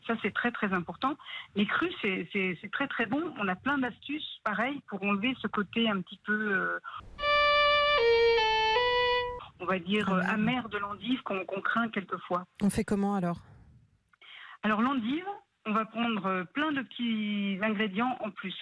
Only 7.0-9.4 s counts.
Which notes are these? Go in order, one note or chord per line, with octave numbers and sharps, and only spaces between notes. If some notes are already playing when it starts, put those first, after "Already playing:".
D5
A#4
A4
B4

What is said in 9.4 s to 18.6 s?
on va dire, euh, Amer. amer de l'endive qu'on qu'on craint quelquefois. On fait comment alors? Alors l'endive, on va prendre euh, plein de petits ingrédients en plus.